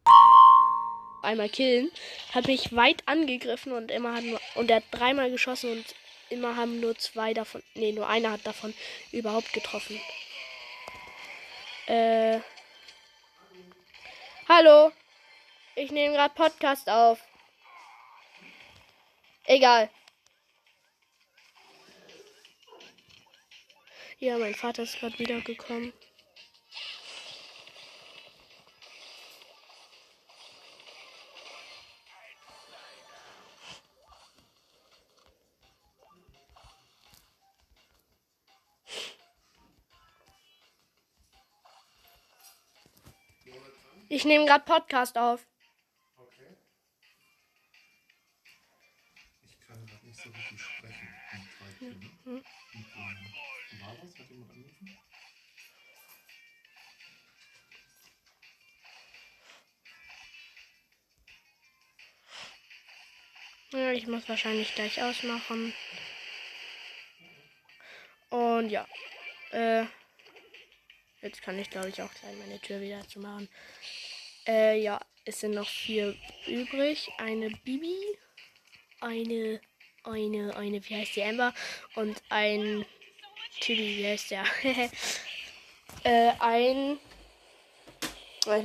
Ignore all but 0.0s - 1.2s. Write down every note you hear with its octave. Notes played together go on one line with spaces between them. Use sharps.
A#5 C6 C#6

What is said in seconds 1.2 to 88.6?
einmal killen, hat mich weit angegriffen und immer hat nur, und er hat dreimal geschossen und immer haben nur zwei davon, nee, nur einer hat davon überhaupt getroffen. Äh. Hallo. Ich nehme gerade Podcast auf. Egal. Ja, mein Vater ist gerade wiedergekommen. Ich nehme gerade Podcast auf. Okay. Ich kann gerade nicht so richtig sprechen. Ähm, war was? Hat jemand angerufen? Ja, ich muss wahrscheinlich gleich ausmachen. Und ja. Äh, jetzt kann ich glaube ich auch gleich meine Tür wieder zumachen. Äh, ja, es sind noch vier übrig. Eine Bibi, eine, eine, eine, wie heißt die Amber? Und ein Tibi, wie heißt der? äh, ein. Ich